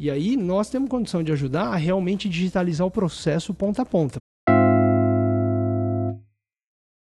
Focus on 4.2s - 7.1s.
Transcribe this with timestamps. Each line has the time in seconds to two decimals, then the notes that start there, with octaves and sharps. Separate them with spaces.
4.47 G#2 C4 F4 E5 F5